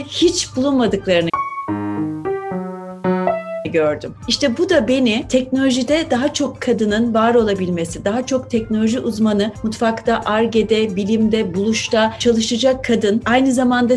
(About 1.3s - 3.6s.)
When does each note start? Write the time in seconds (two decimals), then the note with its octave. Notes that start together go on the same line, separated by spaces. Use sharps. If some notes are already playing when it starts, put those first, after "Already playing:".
1.33 C#6
1.68 G#2
1.97 D#3
2.25 G4
2.51 F#3
3.04 F#3
3.27 E5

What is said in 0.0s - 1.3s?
hiç bulunmadıklarını